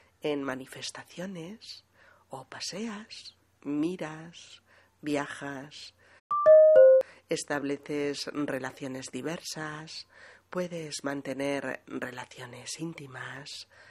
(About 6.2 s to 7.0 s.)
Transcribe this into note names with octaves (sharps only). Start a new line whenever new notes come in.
D6
D#5
C5